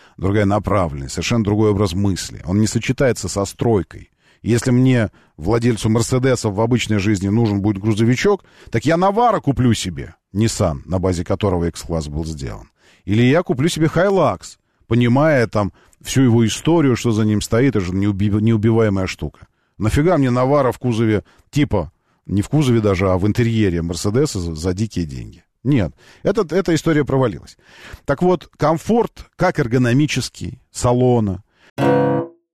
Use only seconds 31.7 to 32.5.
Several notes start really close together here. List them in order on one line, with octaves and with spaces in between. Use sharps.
C#3 G#2 E3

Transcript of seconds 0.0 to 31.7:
другая направленность, совершенно другой образ мысли. Он не сочетается со стройкой. Если мне, владельцу Мерседеса в обычной жизни нужен будет грузовичок, так я Навара куплю себе, Nissan, на базе которого X-класс был сделан. Или я куплю себе Hilux, понимая там всю его историю, что за ним стоит, это же неуби- неубиваемая штука. Нафига мне Навара в кузове, типа, не в кузове даже, а в интерьере Мерседеса за дикие деньги? Нет, этот, эта история провалилась. Так вот, комфорт, как эргономический, салона,